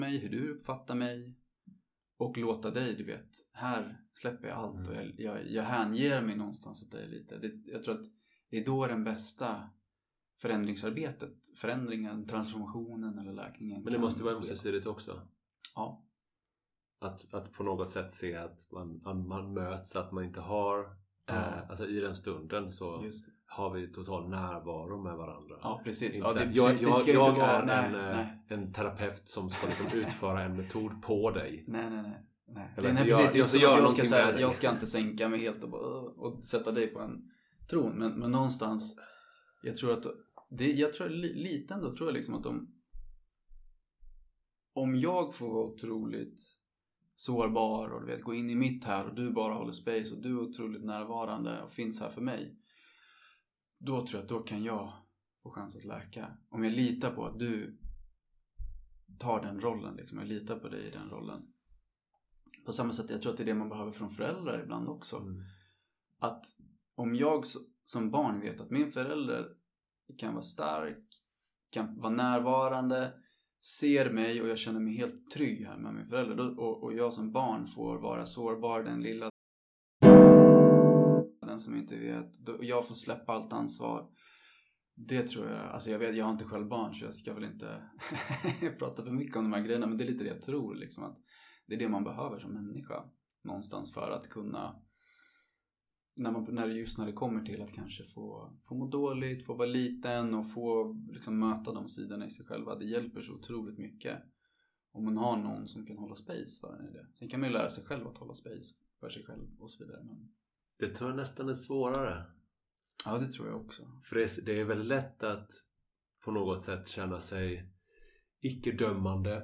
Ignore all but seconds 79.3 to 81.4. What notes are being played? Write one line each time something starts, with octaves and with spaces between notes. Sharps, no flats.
D3 D#3 G3 A3 B3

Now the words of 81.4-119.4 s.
den som inte vet. Och jag får släppa allt ansvar. Det tror jag, alltså jag vet, jag har inte själv barn så jag ska väl inte prata för mycket om de här grejerna men det är lite det jag tror liksom att det är det man behöver som människa någonstans för att kunna när man, när, just när det kommer till att kanske få, få må dåligt, få vara liten och få liksom, möta de sidorna i sig själva. Det hjälper så otroligt mycket om man har någon som kan hålla space för en i det. Sen kan man ju lära sig själv att hålla space för sig själv och så vidare. Men... Det tror jag nästan är svårare. Ja, det tror jag också. För det är väldigt lätt att på något sätt känna sig icke-dömande